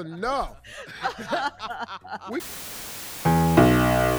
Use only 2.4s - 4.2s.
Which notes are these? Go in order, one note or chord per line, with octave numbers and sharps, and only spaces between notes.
E2
B1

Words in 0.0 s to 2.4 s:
enough. We